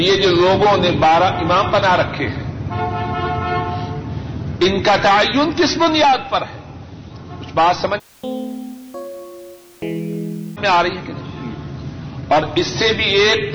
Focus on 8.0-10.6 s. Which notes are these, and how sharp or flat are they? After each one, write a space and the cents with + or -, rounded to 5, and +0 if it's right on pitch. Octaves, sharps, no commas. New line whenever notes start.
A3 +0 C4 -35
F4 +0 C#5 +0
E3 +10 G#3 +0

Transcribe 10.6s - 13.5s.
میں آ رہی ہے کہ نہیں؟ اور اس سے بھی ایک